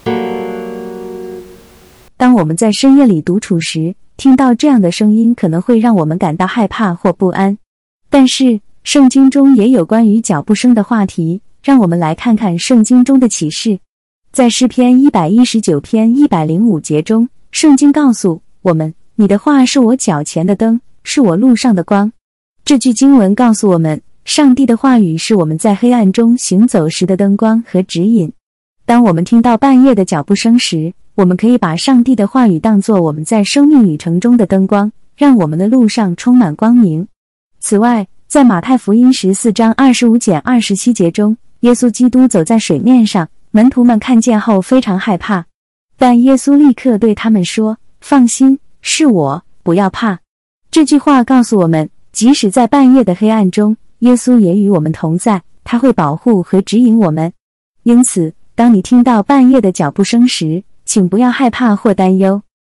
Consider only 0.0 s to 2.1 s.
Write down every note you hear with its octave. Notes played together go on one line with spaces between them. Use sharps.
F#3 G3 A#3 F#4 A4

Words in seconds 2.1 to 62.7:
当我们在深夜里独处时，听到这样的声音可能会让我们感到害怕或不安，但是圣经中也有关于脚步声的话题。让我们来看看圣经中的启示。在诗篇一百一十九篇一百零五节中，圣经告诉我们：“你的话是我脚前的灯，是我路上的光。”这句经文告诉我们，上帝的话语是我们在黑暗中行走时的灯光和指引。当我们听到半夜的脚步声时，我们可以把上帝的话语当作我们在生命旅程中的灯光，让我们的路上充满光明。此外，在马太福音十四章二十五减二十七节中，耶稣基督走在水面上，门徒们看见后非常害怕，但耶稣立刻对他们说：“放心，是我，不要怕。”这句话告诉我们，即使在半夜的黑暗中，耶稣也与我们同在，他会保护和指引我们。因此，当你听到半夜的脚步声时，请不要害怕或担忧，